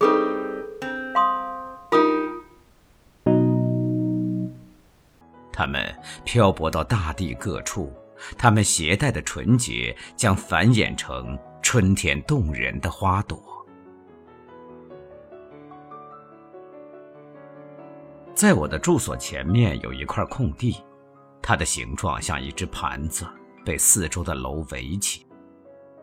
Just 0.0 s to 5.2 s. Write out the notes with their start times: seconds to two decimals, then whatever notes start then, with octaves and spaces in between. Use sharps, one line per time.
0.01 G3 C4 D#4 G#4 A4 B4
0.82 C4
1.15 F5 C6 D#6
1.92 D#4 F4 G4 A#4 D#6
3.26 B2 F#3 D#4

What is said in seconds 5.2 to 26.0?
它们漂泊到大地各处，它们携带的纯洁将繁衍成春天动人的花朵。在我的住所前面有一块空地，它的形状像一只盘子，被四周的楼围起。